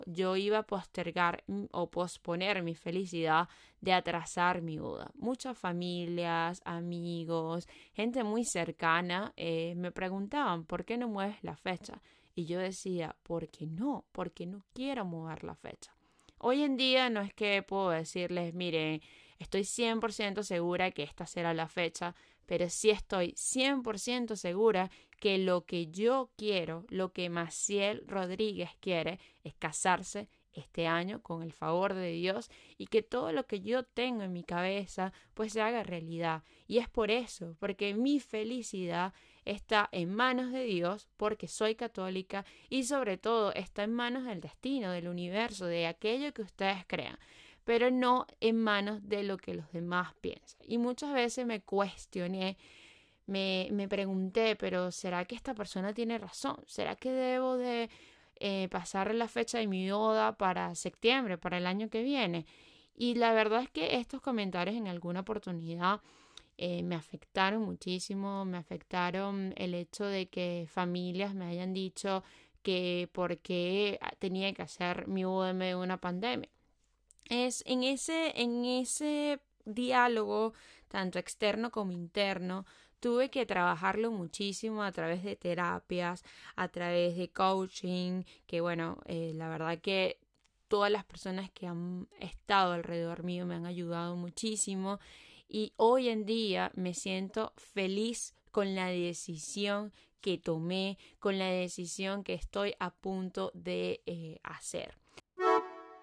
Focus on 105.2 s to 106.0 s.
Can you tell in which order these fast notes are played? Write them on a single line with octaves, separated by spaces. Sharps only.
F#4 A4 E4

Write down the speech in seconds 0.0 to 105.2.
yo iba a postergar o posponer mi felicidad de atrasar mi boda. Muchas familias, amigos, gente muy cercana eh, me preguntaban ¿por qué no mueves la fecha? Y yo decía, ¿por qué no? Porque no quiero mover la fecha. Hoy en día no es que puedo decirles, mire, estoy 100% segura que esta será la fecha, pero sí estoy 100% segura que lo que yo quiero, lo que Maciel Rodríguez quiere, es casarse este año con el favor de Dios y que todo lo que yo tengo en mi cabeza pues se haga realidad. Y es por eso, porque mi felicidad está en manos de Dios, porque soy católica y sobre todo está en manos del destino, del universo, de aquello que ustedes crean pero no en manos de lo que los demás piensan. Y muchas veces me cuestioné, me, me pregunté, pero ¿será que esta persona tiene razón? ¿Será que debo de eh, pasar la fecha de mi boda para septiembre, para el año que viene? Y la verdad es que estos comentarios en alguna oportunidad eh, me afectaron muchísimo, me afectaron el hecho de que familias me hayan dicho que por qué tenía que hacer mi boda de una pandemia. es en ese, en ese diálogo, tanto externo como interno, tuve que trabajarlo muchísimo a través de terapias, a través de coaching, que bueno, eh, la verdad que todas las personas que han estado alrededor mío me han ayudado muchísimo y hoy en día me siento feliz con la decisión que tomé, con la decisión que estoy a punto de eh, hacer.